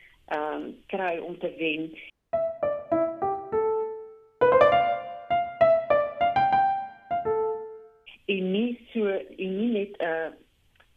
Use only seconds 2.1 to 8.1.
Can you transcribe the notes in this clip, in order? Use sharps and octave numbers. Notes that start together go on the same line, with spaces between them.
E5
D5
E4
G4
A4
B4
C5
D5
F5
F5
E5
D5
F5
G5
G5
F5
A4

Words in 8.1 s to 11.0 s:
en nie so en nie net 'n uh,